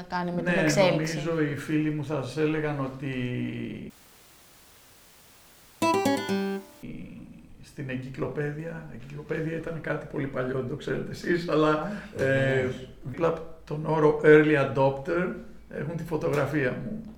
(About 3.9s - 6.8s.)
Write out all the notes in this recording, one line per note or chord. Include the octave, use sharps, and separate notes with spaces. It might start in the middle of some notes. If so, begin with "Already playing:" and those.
E4
G4
C#4
D4
G3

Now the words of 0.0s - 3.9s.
κάνει με την εξέλιξη. Ναι, νομίζω οι φίλοι μου θα σας έλεγαν ότι